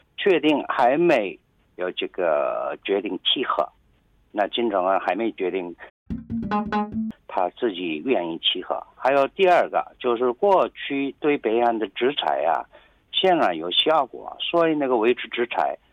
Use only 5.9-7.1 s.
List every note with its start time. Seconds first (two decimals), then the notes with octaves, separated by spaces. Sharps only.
6.10 C4
6.30 A#3
6.42 G3
6.51 G#3
6.66 G3
6.72 G#3
6.92 A3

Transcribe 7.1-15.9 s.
他自己愿意契合。还有第二个就是过去对北韩的制裁啊，显然有效果，所以那个维持制裁